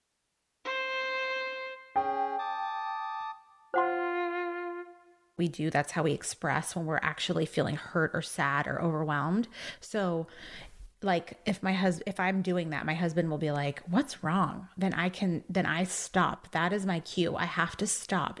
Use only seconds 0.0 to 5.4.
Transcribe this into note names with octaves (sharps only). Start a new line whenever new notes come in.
C5
C#4 G#4 G5
A5 D6 D#6
F4 C5 F#5 C6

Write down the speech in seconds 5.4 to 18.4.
we do. That's how we express when we're actually feeling hurt or sad or overwhelmed. So, like if my husband if i'm doing that my husband will be like what's wrong then i can then i stop that is my cue i have to stop